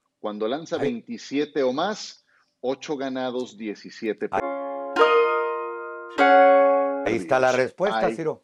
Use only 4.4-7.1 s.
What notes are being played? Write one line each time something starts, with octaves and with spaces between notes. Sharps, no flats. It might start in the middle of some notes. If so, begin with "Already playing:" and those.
Already playing: C#4 F4 G#4
F4 A#4 D#5
C#4 G#4 C#5 F#5